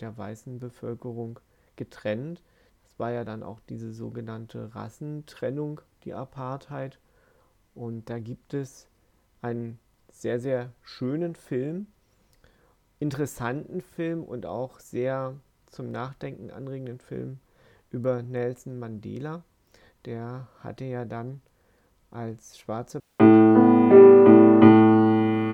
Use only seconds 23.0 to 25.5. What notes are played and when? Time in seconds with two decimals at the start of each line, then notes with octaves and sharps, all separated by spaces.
23.20 A2
23.55 B3
23.91 G3
24.26 A2
24.62 A2